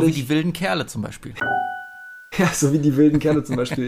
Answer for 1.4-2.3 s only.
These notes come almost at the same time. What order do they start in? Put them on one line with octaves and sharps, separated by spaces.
F#6 G5 F#5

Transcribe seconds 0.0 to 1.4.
so wie die wilden Kerle zum Beispiel.